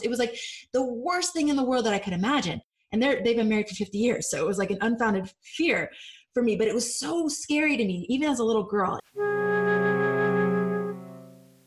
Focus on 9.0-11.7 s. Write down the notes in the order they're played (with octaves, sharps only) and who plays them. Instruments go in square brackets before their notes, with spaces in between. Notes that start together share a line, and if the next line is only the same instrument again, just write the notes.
[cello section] C3 F#3 [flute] G#4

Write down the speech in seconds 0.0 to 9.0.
It was like the worst thing in the world that I could imagine. And they're, they've been married for 50 years. So it was like an unfounded fear for me, but it was so scary to me, even as a little girl.